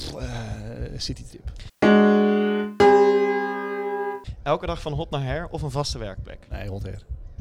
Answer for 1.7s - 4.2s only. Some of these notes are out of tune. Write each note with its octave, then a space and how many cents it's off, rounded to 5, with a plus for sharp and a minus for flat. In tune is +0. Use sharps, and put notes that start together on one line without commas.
G#3 +0 D4 +5 F#4 +5
G3 +0 C4 -5 G#4 -40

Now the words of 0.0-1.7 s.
Uh, citytrip.